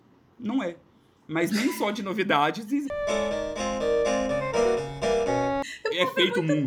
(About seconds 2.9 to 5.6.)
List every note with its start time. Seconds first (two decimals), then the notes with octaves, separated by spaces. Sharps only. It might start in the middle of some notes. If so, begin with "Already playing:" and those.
Already playing: D5
3.07 G#3 C#4 E4 A4
3.31 D#3
3.56 G#3 C4 F4
3.80 D#3 D5
4.05 G#3 C4 F4
4.29 C#3 D5
4.41 C5
4.53 E3 G3 A#3 D4 A#4
4.65 F#4
4.77 C#3
5.02 E3 G3 A#3 D4
5.26 B2 C#4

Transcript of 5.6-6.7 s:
é feito o é mundo.